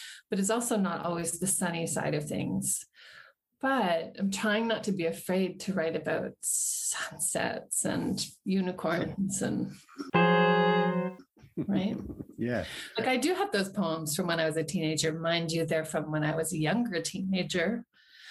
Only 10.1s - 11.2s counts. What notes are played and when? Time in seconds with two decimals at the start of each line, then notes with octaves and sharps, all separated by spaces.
10.14 F3 F#3 G#4 C5